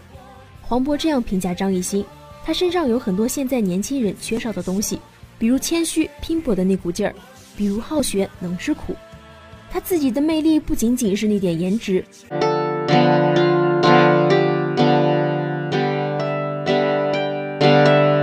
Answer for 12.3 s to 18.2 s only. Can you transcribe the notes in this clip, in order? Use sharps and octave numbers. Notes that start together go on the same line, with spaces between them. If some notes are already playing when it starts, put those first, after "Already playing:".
Already playing: D3 F3 B3 G4
A4
D3 F3 B3
F4
D3 F3 B3 F4
G4
D3 F3 B3
D3 G3 B3 G5
E5
D3 G3 B3 E5
G5
D3 G3 B3 F5
E5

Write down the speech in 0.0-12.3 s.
黄渤这样评价张艺兴：他身上有很多现在年轻人缺少的东西。比如谦虚拼搏的那股劲儿，比如好学能吃苦。他自己的魅力不仅仅是那点颜值，